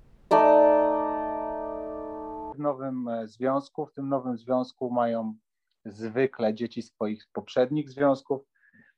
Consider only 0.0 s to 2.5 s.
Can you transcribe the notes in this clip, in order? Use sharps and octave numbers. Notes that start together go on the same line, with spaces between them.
A3 D#4 D5 D#5